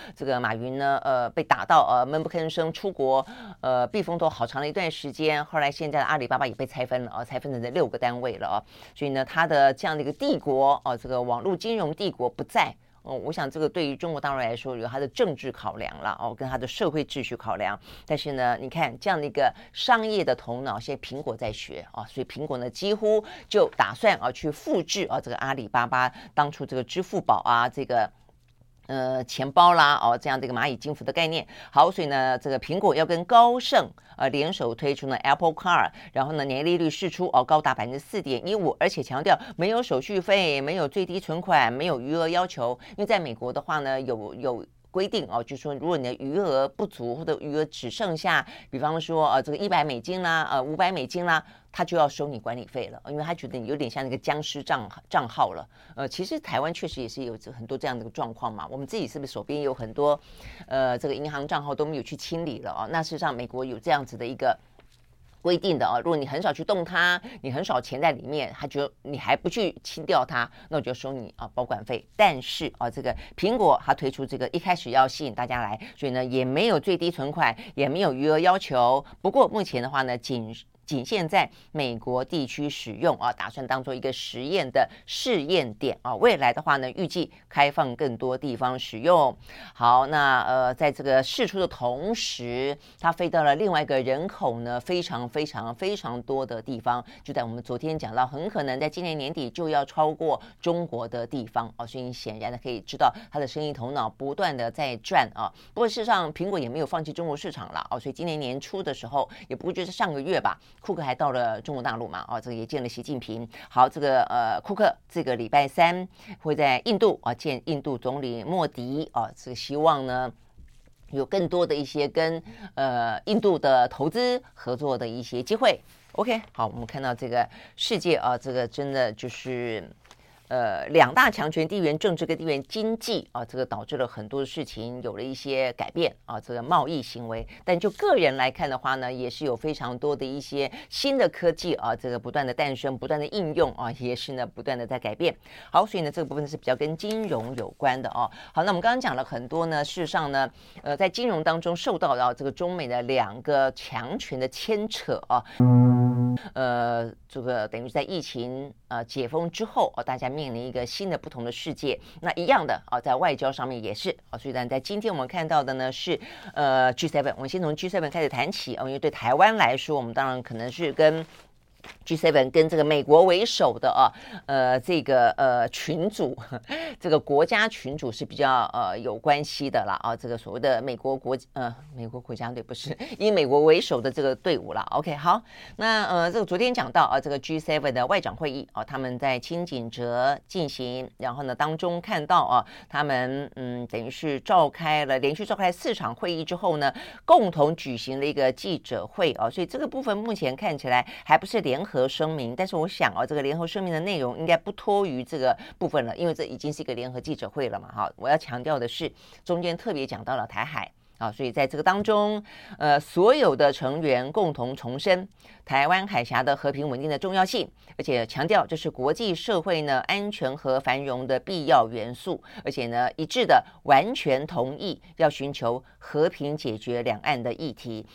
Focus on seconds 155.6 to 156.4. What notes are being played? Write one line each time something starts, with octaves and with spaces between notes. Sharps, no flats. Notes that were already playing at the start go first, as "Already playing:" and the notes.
Already playing: B2